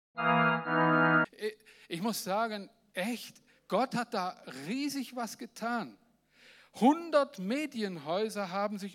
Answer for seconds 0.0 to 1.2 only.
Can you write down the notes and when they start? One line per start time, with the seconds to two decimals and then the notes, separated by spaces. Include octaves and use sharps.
0.17 E3 A#3 F5 D#6 F6
0.65 E3 B3 D#4 F6